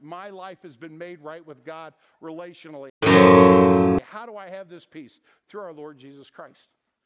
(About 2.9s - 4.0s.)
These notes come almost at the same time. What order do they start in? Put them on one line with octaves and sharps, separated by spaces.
A2 F#2 F#3 F3